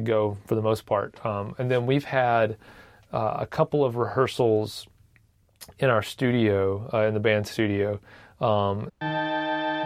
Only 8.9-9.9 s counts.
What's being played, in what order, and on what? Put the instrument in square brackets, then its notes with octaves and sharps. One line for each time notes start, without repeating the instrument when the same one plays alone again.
[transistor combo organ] D#3 G5 A5